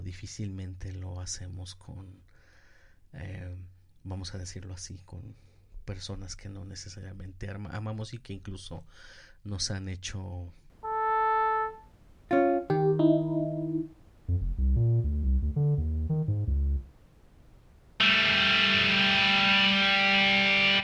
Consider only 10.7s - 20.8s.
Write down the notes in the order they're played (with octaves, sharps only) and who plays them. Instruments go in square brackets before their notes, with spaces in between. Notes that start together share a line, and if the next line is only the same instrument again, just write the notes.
[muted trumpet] A4
[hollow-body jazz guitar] C#4 F4
[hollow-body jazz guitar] D#3 [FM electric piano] G4
[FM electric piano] D#4 E4
[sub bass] F2
F1
C2
A#2
D2
C2
D2
D3
D#2
D#3
G#2
C#2
[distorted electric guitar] G3 A3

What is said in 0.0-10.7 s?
difícilmente lo hacemos con, eh, vamos a decirlo así, con personas que no necesariamente amamos y que incluso nos han hecho